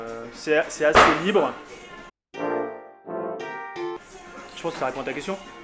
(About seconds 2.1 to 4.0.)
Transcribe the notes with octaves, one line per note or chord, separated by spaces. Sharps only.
A#1 A#2 F3 A3 D4 G4 A#4
A1 G2 F3 A3
G4 A#4
F4 A4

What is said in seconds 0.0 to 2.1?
c'est assez libre.